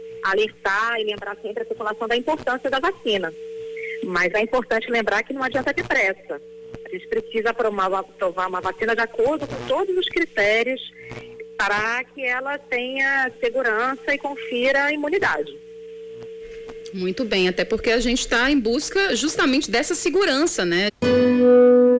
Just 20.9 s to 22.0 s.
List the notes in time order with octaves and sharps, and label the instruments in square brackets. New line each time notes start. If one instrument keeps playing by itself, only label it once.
[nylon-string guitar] B3 D4 B4 D5